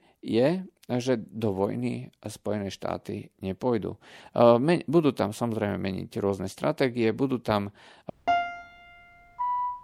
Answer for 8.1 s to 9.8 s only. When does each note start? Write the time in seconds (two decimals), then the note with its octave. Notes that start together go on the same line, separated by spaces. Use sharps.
8.28 F5
9.39 B5